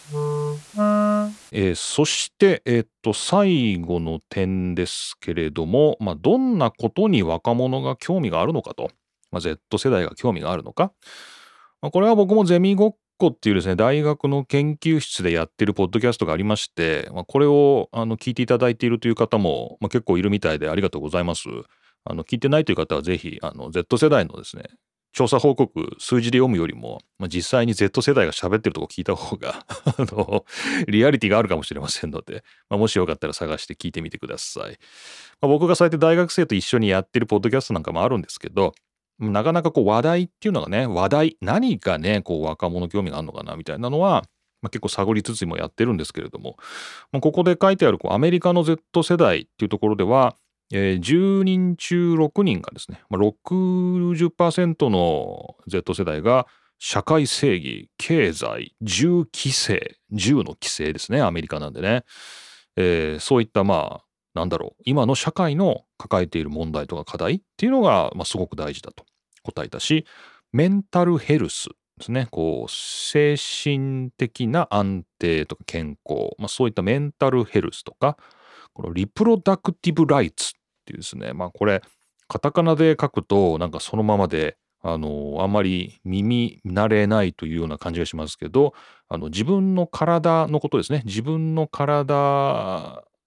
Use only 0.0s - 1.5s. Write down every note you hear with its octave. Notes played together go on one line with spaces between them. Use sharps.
D3
G#3